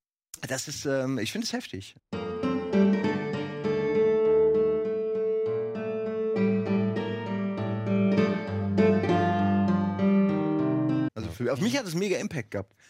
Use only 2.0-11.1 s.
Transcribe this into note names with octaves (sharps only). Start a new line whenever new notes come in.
F2 A#3
F2 C4
G3 A3 G4
A#4
D3 A3 A4
D3 A#3 A#4
D#2 A3 A4
A3
D#2
A3
A3
A3
A#2
A3
A3
A2 G3 G4
A2 G3 G4
A2 A#3 A#4
G3
A2
G3
A#4
F3 A3 A4
G2
F3 A3 A4
G4
G2 F3 F4
G2
F3
G3
D#3
C3
C4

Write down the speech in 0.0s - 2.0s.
Das ist, ähm, ich finde es heftig.